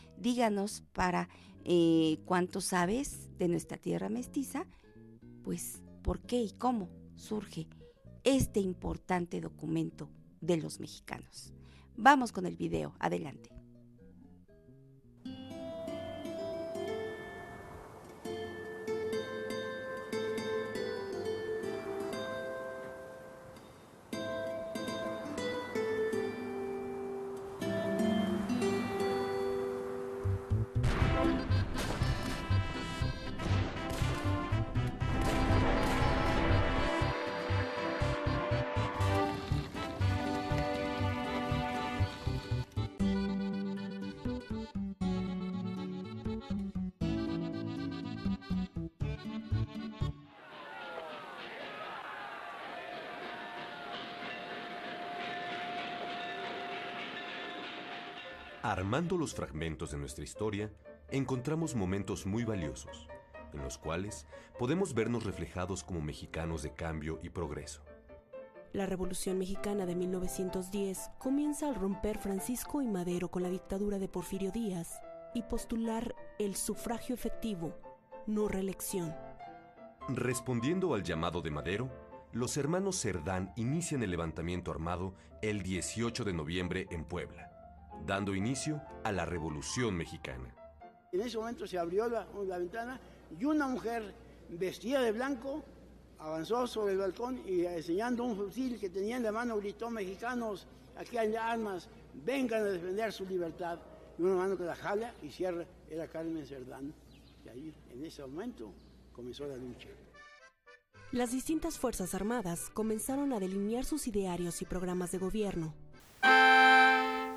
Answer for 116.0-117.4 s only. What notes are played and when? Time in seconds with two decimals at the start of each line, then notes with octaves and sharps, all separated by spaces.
116.23 C4 A4 G5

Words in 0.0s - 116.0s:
díganos para eh, cuánto sabes de nuestra tierra mestiza, pues por qué y cómo surge este importante documento de los mexicanos. Vamos con el video, adelante. Armando los fragmentos de nuestra historia, encontramos momentos muy valiosos, en los cuales podemos vernos reflejados como mexicanos de cambio y progreso. La Revolución Mexicana de 1910 comienza al romper Francisco y Madero con la dictadura de Porfirio Díaz y postular el sufragio efectivo, no reelección. Respondiendo al llamado de Madero, los hermanos Cerdán inician el levantamiento armado el 18 de noviembre en Puebla dando inicio a la Revolución Mexicana. En ese momento se abrió la, ventana y una mujer vestida de blanco avanzó sobre el balcón y enseñando un fusil que tenía en la mano gritó, mexicanos, aquí hay armas, vengan a defender su libertad. Y una mano que la jala y cierra era Carmen Cerdán. Y ahí, en ese momento, comenzó la lucha. Las distintas Fuerzas Armadas comenzaron a delinear sus idearios y programas de gobierno.